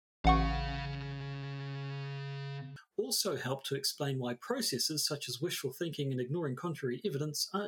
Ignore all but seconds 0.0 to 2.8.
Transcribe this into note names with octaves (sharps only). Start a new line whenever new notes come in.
A1 C#3 F5 F#5 C#6